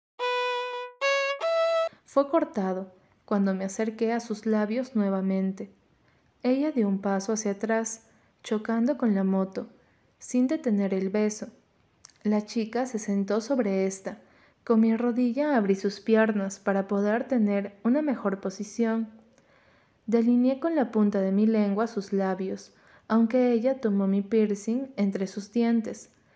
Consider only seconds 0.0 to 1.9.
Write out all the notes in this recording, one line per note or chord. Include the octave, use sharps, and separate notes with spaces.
B4
C#5
E5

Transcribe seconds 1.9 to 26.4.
fue cortado cuando me acerqué a sus labios nuevamente. Ella dio un paso hacia atrás, chocando con la moto, sin detener el beso. La chica se sentó sobre esta. Con mi rodilla abrí sus piernas para poder tener una mejor posición. Delineé con la punta de mi lengua sus labios, aunque ella tomó mi piercing entre sus dientes,